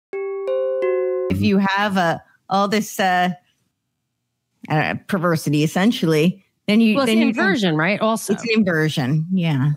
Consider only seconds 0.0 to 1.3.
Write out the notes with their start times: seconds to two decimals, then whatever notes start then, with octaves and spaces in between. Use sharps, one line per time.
0.13 G4
0.48 C5
0.82 F#4